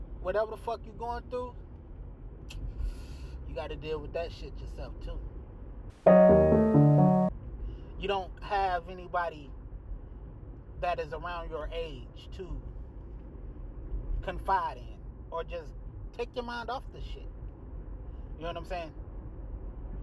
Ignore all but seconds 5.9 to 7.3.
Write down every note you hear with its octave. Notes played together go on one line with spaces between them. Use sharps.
F#3 C#5 D#5
D#2
A3
D3
F#3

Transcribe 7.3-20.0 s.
You don't have anybody that is around your age to confide in or just take your mind off the shit. You know what I'm saying?